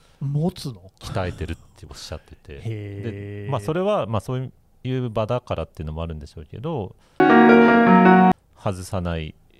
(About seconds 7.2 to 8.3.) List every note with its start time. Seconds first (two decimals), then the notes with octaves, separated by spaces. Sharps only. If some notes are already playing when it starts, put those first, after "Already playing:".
Already playing: D#3 C#4 F#4
7.30 A#3
7.49 A#4
7.68 A#3
7.87 F#3
8.05 F#4